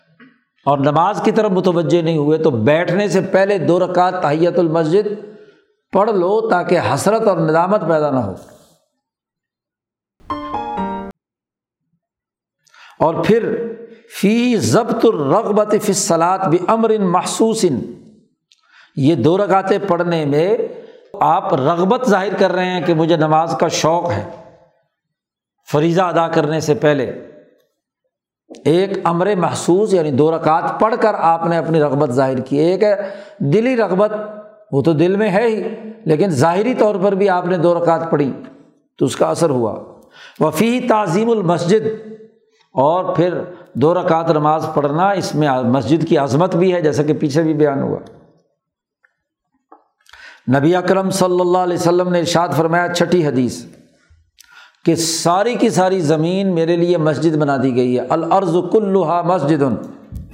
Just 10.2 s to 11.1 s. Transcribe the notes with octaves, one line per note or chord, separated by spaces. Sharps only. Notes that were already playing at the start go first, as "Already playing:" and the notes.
D4 C6
A#3 G#5
G3 A#5